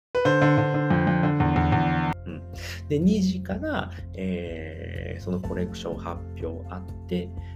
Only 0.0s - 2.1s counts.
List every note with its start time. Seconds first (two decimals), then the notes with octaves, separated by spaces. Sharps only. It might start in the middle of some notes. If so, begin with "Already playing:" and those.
0.15 B4
0.25 D3 C5
0.42 D3
0.58 D3
0.74 D3
0.90 F2
1.07 F2
1.23 D3
1.40 E2
1.56 E2
1.72 E2